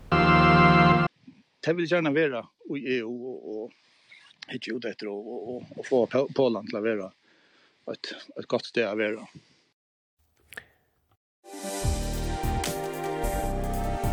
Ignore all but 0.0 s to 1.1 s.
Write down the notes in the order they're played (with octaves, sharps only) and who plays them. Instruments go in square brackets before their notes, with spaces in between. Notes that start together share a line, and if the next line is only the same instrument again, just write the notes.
[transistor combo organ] D#2 F3 G4 F5 C6 E6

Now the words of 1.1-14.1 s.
de vil gjerne være i EU og, og ikke gjorde etter og, og, få Polen til å være et, et godt sted å være.